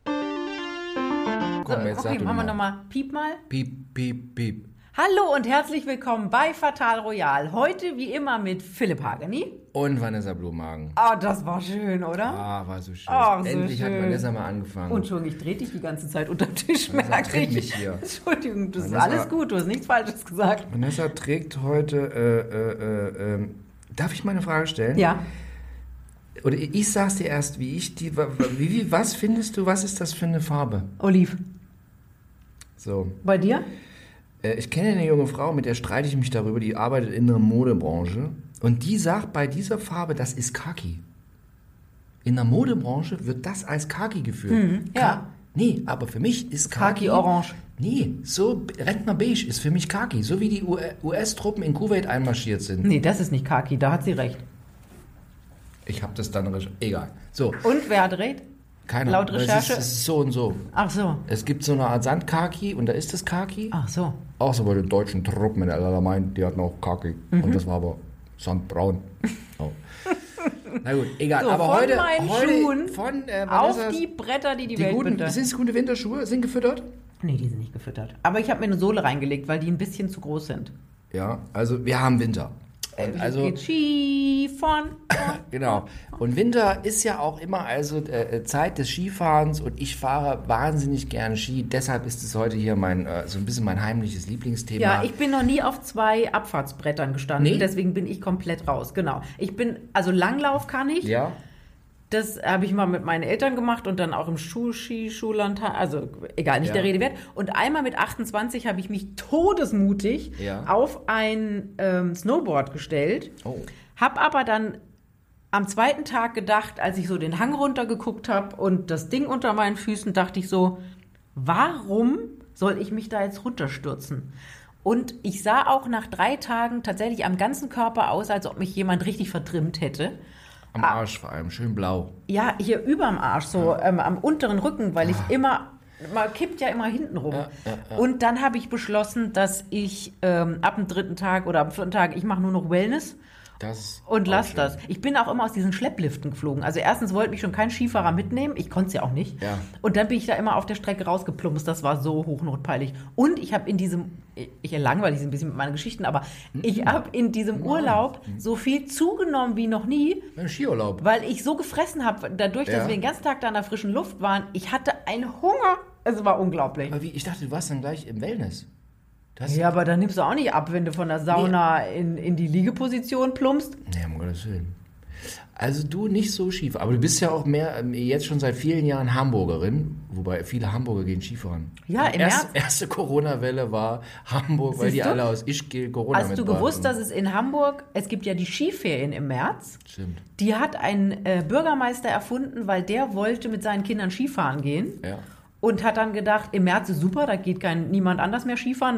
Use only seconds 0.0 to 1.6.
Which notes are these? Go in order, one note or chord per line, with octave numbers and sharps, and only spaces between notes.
D4 C5
G4
F4
G4
F4
C4
D4
A3
F3 D4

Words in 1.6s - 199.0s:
Komm, So, jetzt okay, sag du machen wir noch mal. nochmal Piep mal. Piep, piep, piep. Hallo und herzlich willkommen bei Fatal Royal. Heute wie immer mit Philipp Hageni. Und Vanessa Blumhagen. Ah, das war schön, oder? Ah, war so schön. Ach, so Endlich hat schön. Vanessa mal angefangen. Und Entschuldigung, ich drehe dich die ganze Zeit unter Tisch, Vanessa merke ich. mich hier. Entschuldigung, das ist Vanessa- alles gut, du hast nichts Falsches gesagt. Vanessa trägt heute, äh, äh, äh, ähm, darf ich mal eine Frage stellen? Ja, Oder ich sag's dir erst, wie ich die, wie, wie, was findest du, was ist das für eine Farbe? Oliv. So. Bei dir? Äh, Ich kenne eine junge Frau, mit der streite ich mich darüber, die arbeitet in der Modebranche. Und die sagt bei dieser Farbe, das ist Khaki. In der Modebranche wird das als Khaki geführt. ja. Ka- Nee, aber für mich ist Khaki. Khaki orange. Nee, so Rentner beige ist für mich Khaki. So wie die US-Truppen in Kuwait einmarschiert sind. Nee, das ist nicht Kaki, da hat sie recht. Ich habe das dann. Egal. So, Und wer hat recht? keine Laut Ahnung. Es Recherche- ist, es ist so und so. Ach so, Es gibt so eine Art Sandkaki und da ist das Khaki. ach so. So bei den deutschen Truppen in meint, die hatten auch Kaki. Mhm. Und das war aber sandbraun. Oh. Na gut, egal. So, aber von heute, meinen heute Schuhen von äh, Auf die Bretter, die die, die Welt guten, sind es gute Winterschuhe? Sind gefüttert? Nee, die sind nicht gefüttert. Aber ich habe mir eine Sohle reingelegt, weil die ein bisschen zu groß sind. Ja, also wir haben Winter. Und also Skifahren. genau. Und Winter ist ja auch immer also äh, Zeit des Skifahrens und ich fahre wahnsinnig gern Ski. Deshalb ist es heute hier mein äh, so ein bisschen mein heimliches Lieblingsthema. Ja, ich bin noch nie auf zwei Abfahrtsbrettern gestanden, Nee? deswegen bin ich komplett raus. Genau. Ich bin, also Langlauf kann ich. ja. Das habe ich mal mit meinen Eltern gemacht und dann auch im Schuhski, Schullandtag, also egal, nicht Ja. der Rede wert. Und einmal mit 28 habe ich mich todesmutig Ja. auf ein ähm, Snowboard gestellt. Oh. Hab aber dann am zweiten Tag gedacht, als ich so den Hang runtergeguckt habe und das Ding unter meinen Füßen, dachte ich so, warum soll ich mich da jetzt runterstürzen? Und ich sah auch nach drei Tagen tatsächlich am ganzen Körper aus, als ob mich jemand richtig vertrimmt hätte. Am Arsch vor allem, schön blau. Ja, hier überm Arsch, so ähm, am unteren Rücken, weil ich immer, man kippt ja immer hinten rum. Ja, ja, ja. Und dann habe ich beschlossen, dass ich ähm, ab dem dritten Tag oder am vierten Tag, ich mache nur noch Wellness Das und lass schön. das. Ich bin auch immer aus diesen Schleppliften geflogen. Also erstens wollte mich schon kein Skifahrer mitnehmen, ich konnte es ja auch nicht. Ja. Und dann bin ich da immer auf der Strecke rausgeplumpst, das war so hochnotpeilig. Und ich habe in diesem, ich langweile Sie ein bisschen mit meinen Geschichten, aber Hm. ich habe in diesem Urlaub so viel zugenommen wie noch nie, Beim Skiurlaub. weil ich so gefressen habe, dadurch, dass Ja. wir den ganzen Tag da in der frischen Luft waren. Ich hatte einen Hunger. Es war unglaublich. Aber wie, ich dachte, du warst dann gleich im Wellness. Du hast Ja, aber dann nimmst du auch nicht ab, wenn du von der Sauna in, in die Liegeposition plumpst. Nee, um Gottes Willen. Also du nicht so schief, aber du bist ja auch mehr ähm, jetzt schon seit vielen Jahren Hamburgerin, wobei viele Hamburger gehen Skifahren. Ja, im erste, März. erste Corona-Welle war Hamburg, weil Siehst die du? alle aus Ischgl Corona Hast du gewusst, dass es in Hamburg, es gibt ja die Skiferien im März. Stimmt, Die hat ein äh, Bürgermeister erfunden, weil der wollte mit seinen Kindern Skifahren gehen. ja. Und hat dann gedacht, im März ist super, da geht kein, niemand anders mehr Skifahren,